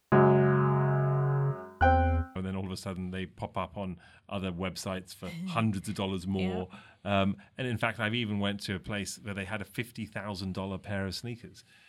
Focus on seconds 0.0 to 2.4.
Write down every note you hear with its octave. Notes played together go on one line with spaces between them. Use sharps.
F#2 C#3 F#3 G#3
E2 C4 G5 F#6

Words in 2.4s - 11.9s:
and then all of a sudden they pop up on other websites for hundreds of dollars more um, and in fact i've even went to a place where they had a $50000 pair of sneakers